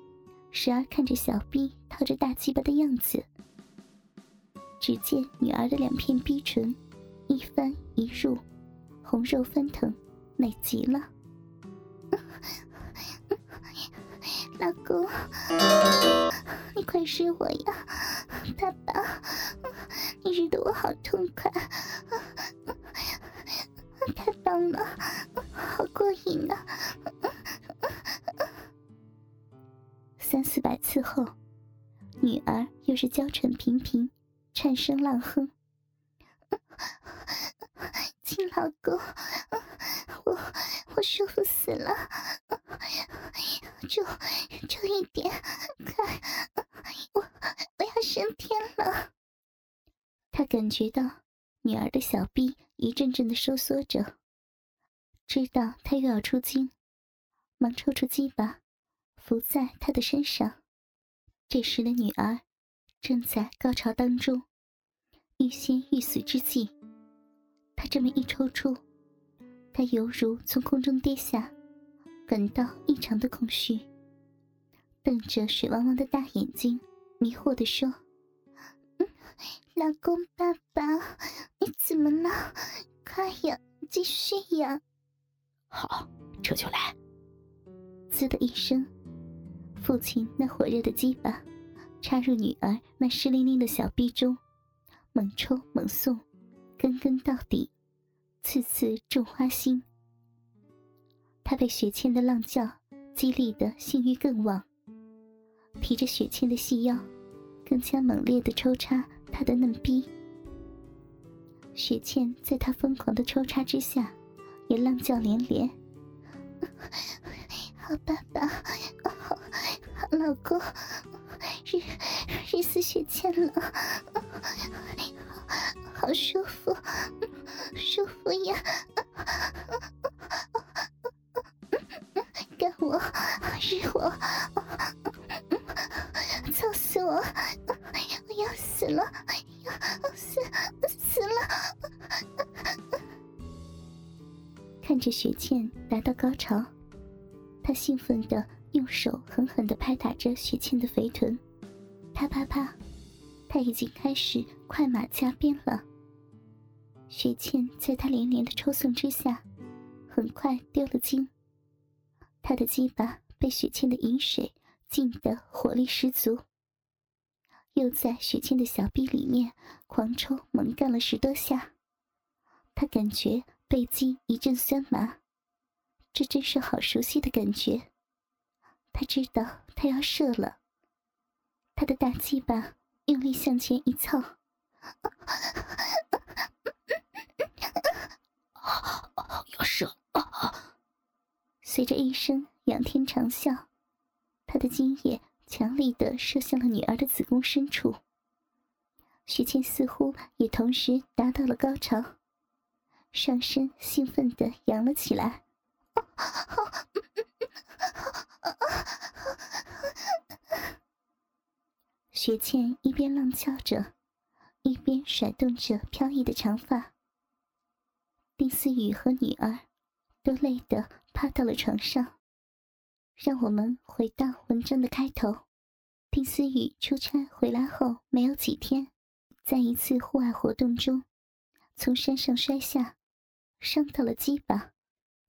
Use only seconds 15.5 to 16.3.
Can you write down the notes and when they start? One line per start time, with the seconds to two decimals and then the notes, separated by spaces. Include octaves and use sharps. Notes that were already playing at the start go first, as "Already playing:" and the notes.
Already playing: E3
15.59 G2 D5
15.70 D#5
15.81 G2 C#5
15.92 C5
16.01 E2 B4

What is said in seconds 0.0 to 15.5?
时而看着小臂套着大鸡巴的样子。只见女儿的两片逼唇，一翻一入，红肉翻腾，美极了。老公，